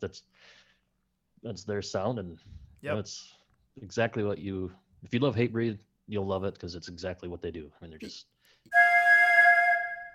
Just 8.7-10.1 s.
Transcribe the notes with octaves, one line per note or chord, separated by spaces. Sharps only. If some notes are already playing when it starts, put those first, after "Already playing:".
F5 G#6